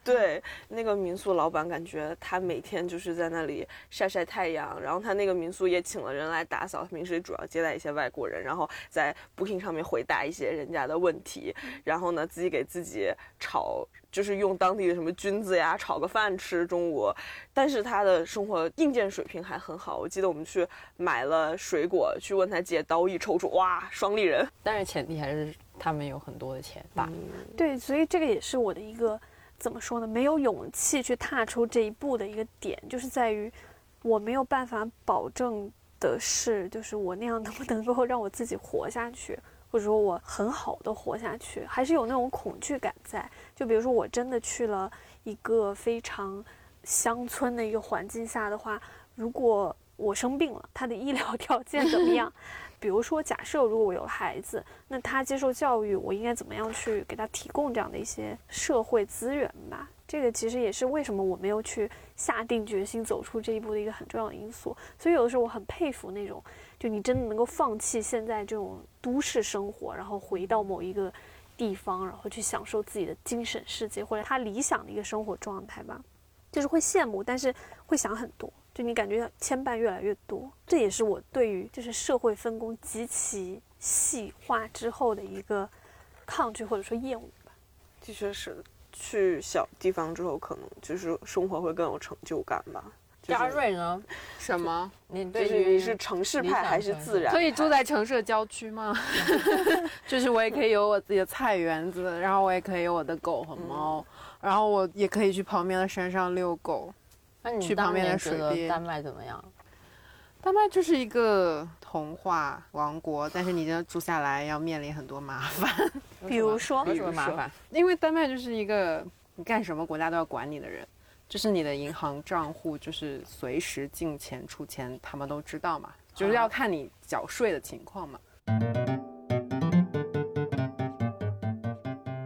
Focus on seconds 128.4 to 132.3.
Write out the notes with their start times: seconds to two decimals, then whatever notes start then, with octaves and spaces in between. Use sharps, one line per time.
128.47 A2
128.61 A#2
128.74 B2
128.87 C3
129.30 B2
129.51 C3
129.61 E3
129.72 F3
129.94 D3
130.14 D3
130.36 D3
130.52 C#3
130.58 C3
130.79 C3
131.00 A#2
131.21 G#2
131.42 A2
131.64 A#2
131.85 C3
132.06 C3